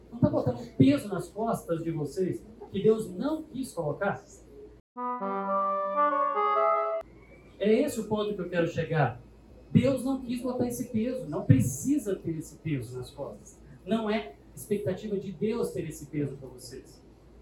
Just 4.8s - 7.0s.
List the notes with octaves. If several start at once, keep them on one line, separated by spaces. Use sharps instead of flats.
B3
G3
D5
D4
C#5
G#4
E5
E5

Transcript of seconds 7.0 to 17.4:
É esse o ponto que eu quero chegar. Deus não quis botar esse peso, não precisa ter esse peso nas costas. Não é expectativa de Deus ter esse peso para vocês.